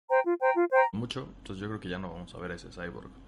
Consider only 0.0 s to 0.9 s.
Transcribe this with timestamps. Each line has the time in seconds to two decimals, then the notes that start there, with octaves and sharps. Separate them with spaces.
0.08 C5 G5 A#5
0.24 F4
0.40 C5 G5 A#5
0.55 F4
0.71 C5 G5 A#5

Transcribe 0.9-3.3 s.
mucho, entonces yo creo que ya no vamos a ver ese cyborg.